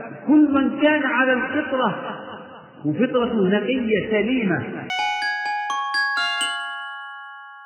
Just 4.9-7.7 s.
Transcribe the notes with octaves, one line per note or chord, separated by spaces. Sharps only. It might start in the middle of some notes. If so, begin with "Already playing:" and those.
Already playing: F#5
G#5
G#6
G#5
C#6
G#6
F5 F6
F#7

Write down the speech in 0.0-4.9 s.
كل من كان على الفطرة وفطرته نقية سليمة